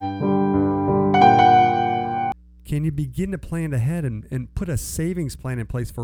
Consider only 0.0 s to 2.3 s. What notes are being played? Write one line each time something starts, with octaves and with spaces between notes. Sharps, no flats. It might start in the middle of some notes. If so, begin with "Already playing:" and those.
Already playing: G2 G5
D3 G3
G2
D3 G3
F#5
A#2 G5
F#5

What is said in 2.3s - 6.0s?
Can you begin to plan ahead and, and put a savings plan in place for